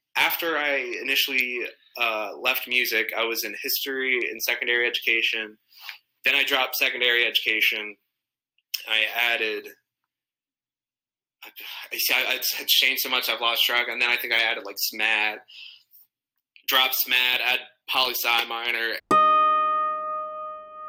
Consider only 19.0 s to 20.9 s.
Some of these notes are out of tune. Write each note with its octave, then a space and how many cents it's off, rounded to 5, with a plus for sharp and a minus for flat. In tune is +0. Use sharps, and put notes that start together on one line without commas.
D#5 -15